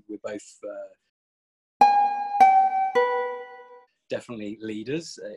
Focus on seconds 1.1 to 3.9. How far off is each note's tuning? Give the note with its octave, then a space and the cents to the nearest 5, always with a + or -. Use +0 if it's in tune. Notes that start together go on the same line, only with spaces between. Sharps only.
G#5 -35
G5 -35
B4 -10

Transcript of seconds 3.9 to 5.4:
definitely leaders uh,